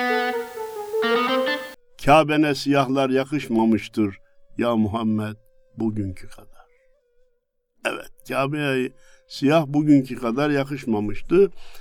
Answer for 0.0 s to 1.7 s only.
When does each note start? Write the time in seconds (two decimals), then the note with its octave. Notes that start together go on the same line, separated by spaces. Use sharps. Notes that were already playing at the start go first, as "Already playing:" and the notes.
Already playing: B3
0.10 A4
0.33 A#4
0.56 A4
0.76 G#4
0.93 A4
1.04 A#3
1.11 A#4
1.16 B3
1.29 C4 C5
1.48 D4